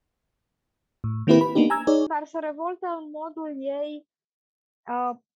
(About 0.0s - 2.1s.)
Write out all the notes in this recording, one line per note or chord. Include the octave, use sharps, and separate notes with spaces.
A2
D#3 A#3 C4 E4 G4 B4
B5
A#3 B3 D4 D#4 G4
G#5 A#5 E6 G#6
D#4 G#4 C#5 D5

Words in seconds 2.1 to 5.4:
dar se revoltă în modul ei uh,